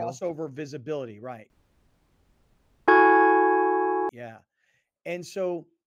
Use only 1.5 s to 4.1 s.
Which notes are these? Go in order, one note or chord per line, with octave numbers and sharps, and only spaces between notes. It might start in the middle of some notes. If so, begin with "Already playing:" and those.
E4 F#4 A4 G#5 C#6 G#6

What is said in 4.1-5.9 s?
Yeah. And so,